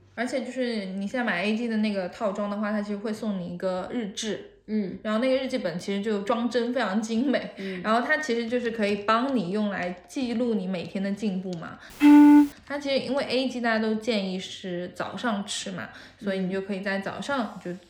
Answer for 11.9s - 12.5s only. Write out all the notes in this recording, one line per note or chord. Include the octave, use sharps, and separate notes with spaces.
D4